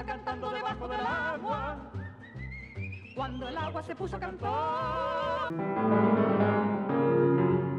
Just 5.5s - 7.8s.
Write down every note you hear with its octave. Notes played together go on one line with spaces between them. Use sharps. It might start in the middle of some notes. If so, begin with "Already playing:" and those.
Already playing: E3
G3
A2
G3 G#3
A#3
G#2
A3
G#2 G3
G#2 G#3
G#2
G3
C#3 A#3
F3
C#3
F#2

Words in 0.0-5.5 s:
cantando debajo del agua. Cuando el agua se puso a cantar,